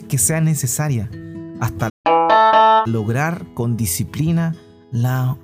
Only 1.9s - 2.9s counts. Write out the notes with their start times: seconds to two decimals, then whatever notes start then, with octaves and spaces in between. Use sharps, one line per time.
2.06 E3
2.30 A3
2.53 A3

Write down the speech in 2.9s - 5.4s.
lograr con disciplina la